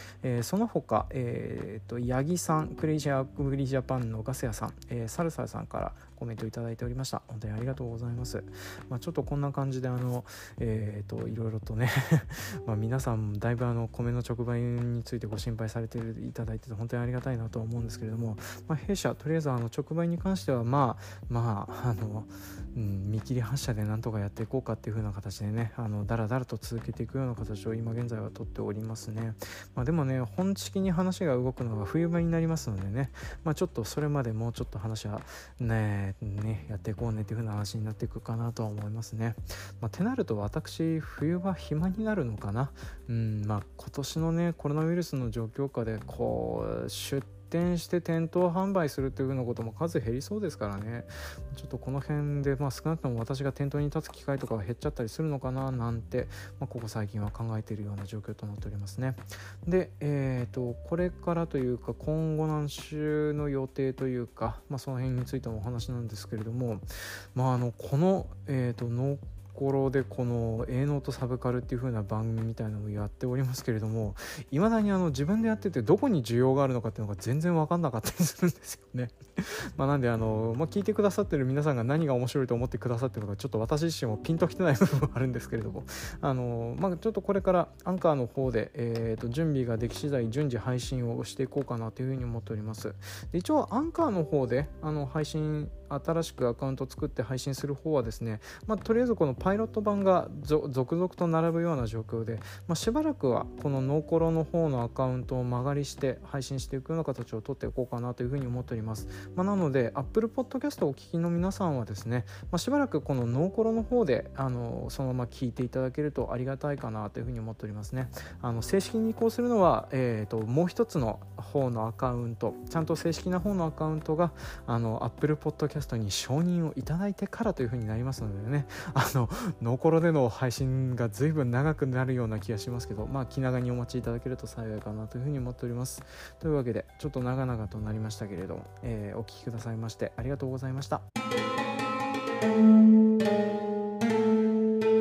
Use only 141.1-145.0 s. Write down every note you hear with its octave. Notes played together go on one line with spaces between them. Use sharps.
C4
B3
C4
C#4
C4
C#4
C4
A#3
A3
G3
G#3
A#3
A3
A3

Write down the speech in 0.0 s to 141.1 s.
えー、その他えー、っと八木さんクレイジーアグリジャパンのガス屋さん、えー、サルサルさんからコメントいただいておりました。本当にありがとうございます、まあ、ちょっとこんな感じであのえー、っといろいろとねまあ皆さんだいぶあの米の直売についてご心配されていただいてて本当にありがたいなとは思うんですけれども、まあ、弊社とりあえずあの直売に関してはまあまああの、うん、見切り発車でなんとかやっていこうかっていう風な形でねあのだらだらと続けていくような形を今現在はとっておりますね、まあ、でもね本式に話が動くのが冬場になりますのでね、まあ、ちょっとそれまでもうちょっと話はねねやっていこうねっていう風な話になっていくかなとは思いますね、まあ、てなると私冬場暇になるのかな？うんまあ今年のねコロナウイルスの状況下でこう出店して店頭販売するっていう風なことも数減りそうですからね。ちょっとこの辺で、まあ、少なくとも私が店頭に立つ機会とかが減っちゃったりするのかななんて、まあ、ここ最近は考えているような状況となっておりますね。で、えーと、これからというか今後何週の予定というか、まあ、その辺についてのお話なんですけれども、まあ、あのこの、えーと、とところでこの「営農とサブカル」っていう風な番組みたいなのをやっておりますけれどもいまだにあの自分でやっててどこに需要があるのかっていうのが全然分かんなかったりするんですよね。まなんであの、まあ、聞いてくださってる皆さんが何が面白いと思ってくださってるのかちょっと私自身もピンときてない部分はあるんですけれども。あの、まあ、ちょっとこれからアンカーの方で、えー、と準備ができ次第順次配信をしていこうかなというふうに思っております。で一応アンカーの方であの配信新しくアカウント作って配信する方はですね、まあ、とりあえずこのパイロット版が続々と並ぶような状況で、まあ、しばらくはこのノーコロの方のアカウントを間借りして配信していくような形をとっていこうかなというふうに思っております、まあ、なので Apple Podcast をお聞きの皆さんはですね、まあ、しばらくこのノーコロの方であのそのまま聞いていただけるとありがたいかなというふうに思っておりますね。あの正式に移行するのは、えーと、もう一つの方のアカウントちゃんと正式な方のアカウントが あの Apple Podcast に承認をいただいてからというふうになりますのでね。あのノーコロでの配信が随分長くなるような気がしますけどまあ気長にお待ちいただけると幸いかなというふうに思っております。というわけでちょっと長々となりましたけれども、えー、お聴きくださいましてありがとうございました。